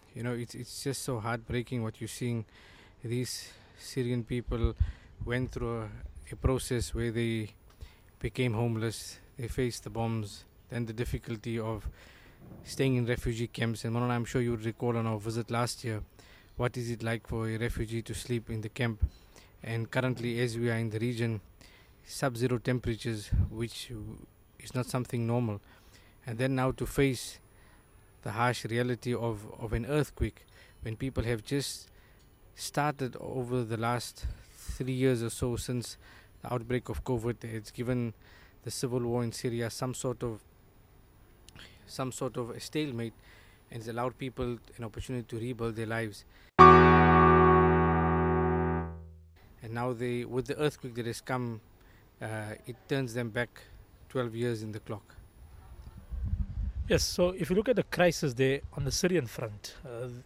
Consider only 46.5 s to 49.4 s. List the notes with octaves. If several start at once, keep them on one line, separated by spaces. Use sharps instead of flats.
E2 F#4 C#6 D6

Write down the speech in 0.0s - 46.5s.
you know, it's, it's just so heartbreaking what you're seeing. These Syrian people went through a, a process where they became homeless, they faced the bombs, then the difficulty of staying in refugee camps. And Marana, I'm sure you would recall on our visit last year, what is it like for a refugee to sleep in the camp? And currently, as we are in the region, sub zero temperatures, which is not something normal. And then now to face the harsh reality of, of an earthquake when people have just started over the last three years or so since the outbreak of COVID. It's given the civil war in Syria some sort of some sort of a stalemate, and it's allowed people an opportunity to rebuild their lives.